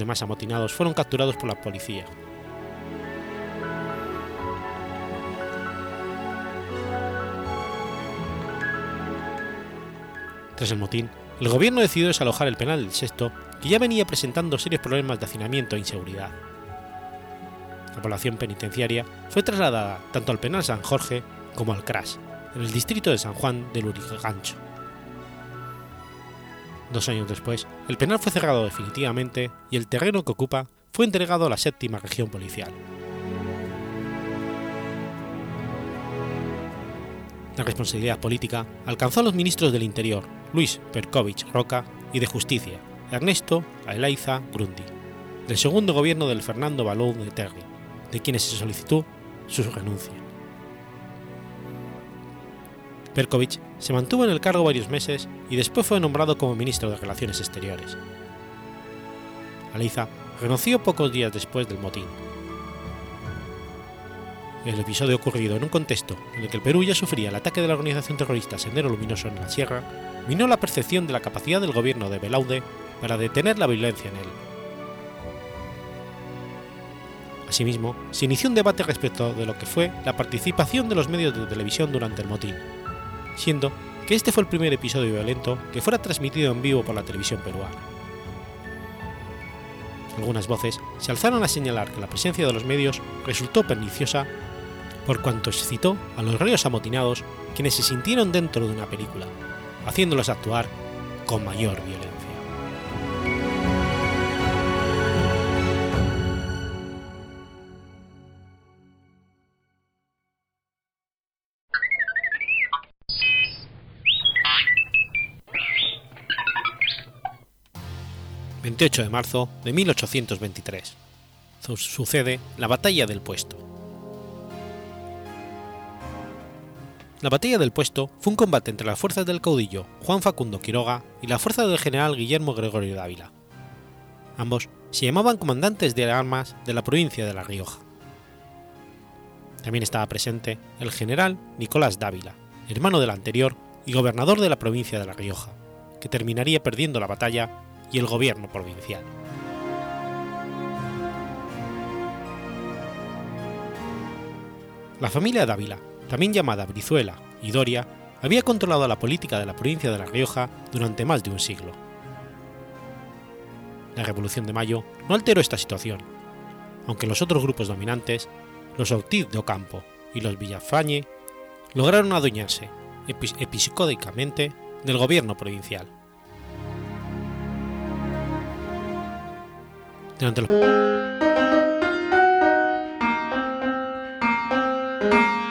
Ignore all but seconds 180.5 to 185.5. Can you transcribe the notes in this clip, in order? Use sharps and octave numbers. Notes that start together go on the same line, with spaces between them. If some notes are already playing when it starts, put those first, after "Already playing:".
Already playing: G#3
C4
D#4
C4
D#4
F4
F#4
D#4
A#3
C4
C4
A#3
C4
G#3
A#3